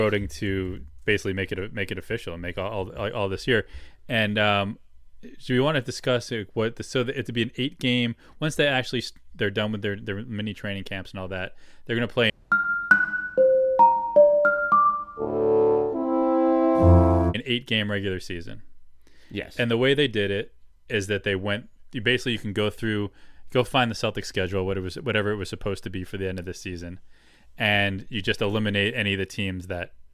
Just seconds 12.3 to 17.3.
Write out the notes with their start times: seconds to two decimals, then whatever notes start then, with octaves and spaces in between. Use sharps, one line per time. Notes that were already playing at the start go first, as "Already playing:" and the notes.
12.52 F6
12.91 F#6
13.38 C5
13.79 A#5
14.16 D5
14.45 F6
14.72 D6
15.19 D2 A2 A4
15.93 C4 E4
16.77 F2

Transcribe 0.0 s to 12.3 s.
voting to basically make it make it official and make all all, all this year. And um, do we want to discuss what the, so that it to be an eight game? Once they actually they're done with their their mini training camps and all that, they're going to play